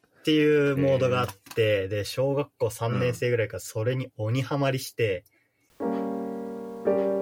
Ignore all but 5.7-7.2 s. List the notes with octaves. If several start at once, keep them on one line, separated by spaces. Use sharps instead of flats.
G3 A#3 C#4
G3 C#4 G4 A#4 D5